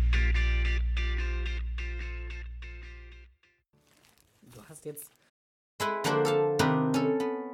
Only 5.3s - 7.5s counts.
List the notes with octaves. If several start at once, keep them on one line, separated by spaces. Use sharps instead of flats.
G#3 E4 B4
D3 F3 A#3 D4 F#4 C5
A4 F5 A5
C3 D#3 D4 D#4 A#4 B4
C#4 A4
B3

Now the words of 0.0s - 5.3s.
du hast jetzt,